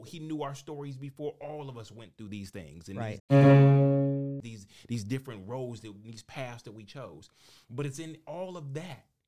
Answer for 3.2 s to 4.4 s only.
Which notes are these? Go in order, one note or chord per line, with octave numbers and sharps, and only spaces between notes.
C#3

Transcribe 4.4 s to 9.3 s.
these these these different roads that these paths that we chose. But it's in all of that